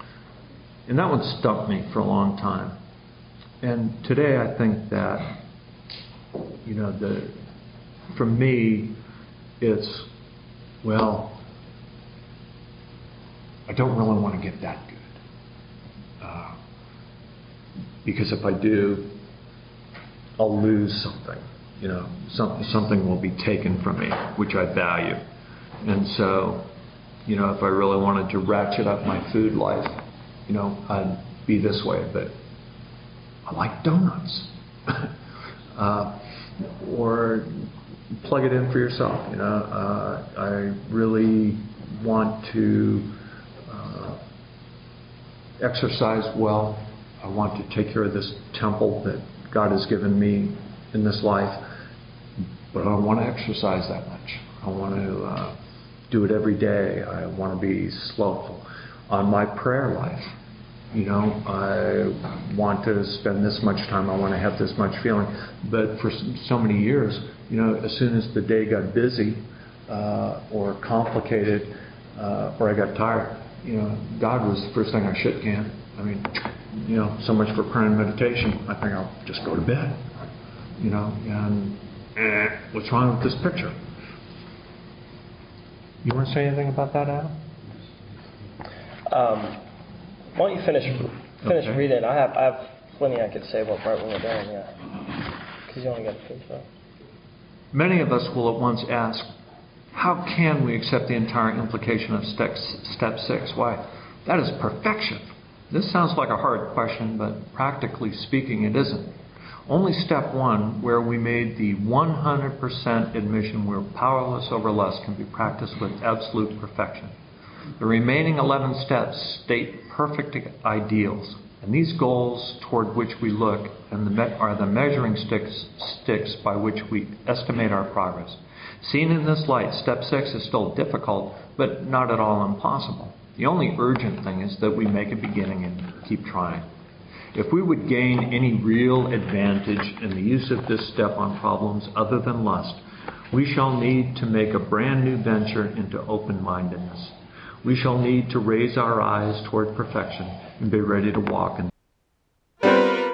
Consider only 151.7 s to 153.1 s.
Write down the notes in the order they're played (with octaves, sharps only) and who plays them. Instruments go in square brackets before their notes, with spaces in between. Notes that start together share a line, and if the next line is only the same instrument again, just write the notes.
[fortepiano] G3 B3 C4 [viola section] F4 A#4 B4